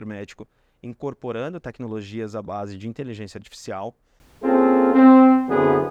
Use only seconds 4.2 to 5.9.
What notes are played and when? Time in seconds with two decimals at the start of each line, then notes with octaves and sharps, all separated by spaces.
4.43 A#3 C4 C#4 F4 G#4 A4
4.94 C4
5.48 F#2 D3 E3 B3 C4 G#4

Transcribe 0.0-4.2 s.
médico, incorporando tecnologias à base de inteligência artificial.